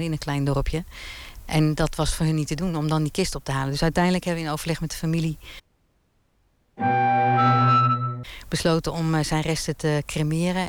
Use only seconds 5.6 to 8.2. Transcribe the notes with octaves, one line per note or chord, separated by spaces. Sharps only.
B2 G5
E6